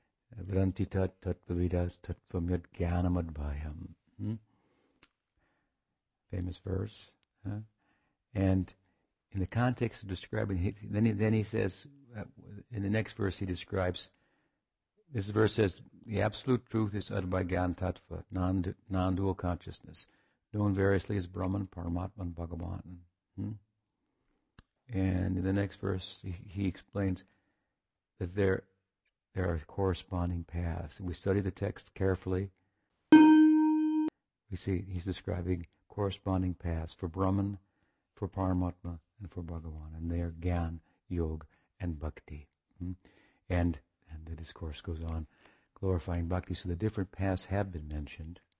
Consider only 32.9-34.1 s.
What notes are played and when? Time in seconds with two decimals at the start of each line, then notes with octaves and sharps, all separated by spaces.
33.12 D#4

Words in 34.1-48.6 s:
we see he's describing corresponding paths for Brahman, for Paramatma, and for Bhagavan. And they are Gyan, Yoga, and Bhakti. Hmm? And, and the discourse goes on, glorifying Bhakti. So the different paths have been mentioned